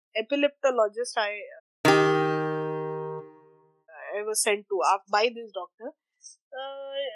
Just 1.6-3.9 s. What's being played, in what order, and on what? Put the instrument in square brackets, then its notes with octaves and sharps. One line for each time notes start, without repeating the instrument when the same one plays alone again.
[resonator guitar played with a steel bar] D#3 G4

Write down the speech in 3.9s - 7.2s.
I was sent to uh, by this doctor. Uh,